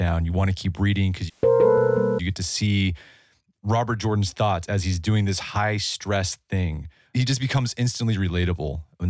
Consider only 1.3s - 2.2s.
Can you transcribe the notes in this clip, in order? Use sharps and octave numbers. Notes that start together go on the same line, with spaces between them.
B2 A#4 C5
G3 A#3 A4 B4
B2
G3 A#3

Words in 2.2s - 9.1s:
you get to see Robert Jordan's thoughts as he's doing this high stress thing. He just becomes instantly relatable in